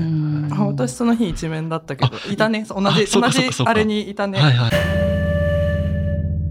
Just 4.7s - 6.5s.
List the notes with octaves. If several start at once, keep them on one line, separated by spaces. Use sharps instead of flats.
G1 E2 G3 D5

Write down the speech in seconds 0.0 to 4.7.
うんあ私その日一面だったけど、いたね。同あじ、そう同じあれにいたねはいはい。